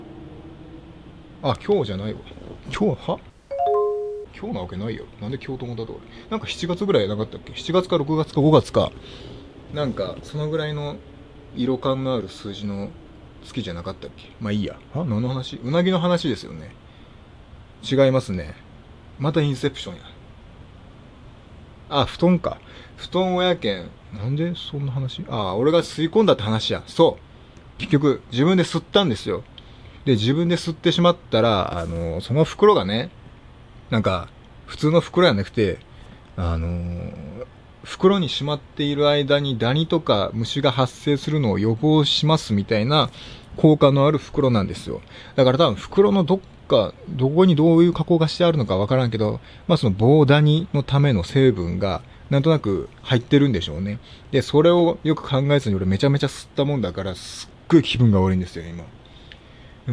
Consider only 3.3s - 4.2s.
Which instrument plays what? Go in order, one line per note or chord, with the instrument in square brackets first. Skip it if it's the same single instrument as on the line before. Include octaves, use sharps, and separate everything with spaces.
[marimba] C#5
F5
G#4
C6